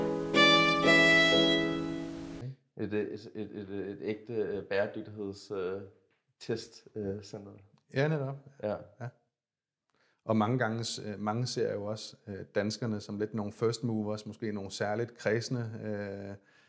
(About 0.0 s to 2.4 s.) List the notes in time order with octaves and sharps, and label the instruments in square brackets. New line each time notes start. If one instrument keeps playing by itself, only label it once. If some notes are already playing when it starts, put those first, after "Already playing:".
Already playing: [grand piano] E3 G#3 C#4 G#4 B4
[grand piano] E3 G#3 C#4 G#4 B4 [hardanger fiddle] D5
[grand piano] E3 G#3 C#4 G#4 B4 [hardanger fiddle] E5
[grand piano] E3 G#3 C#4 G#4 B4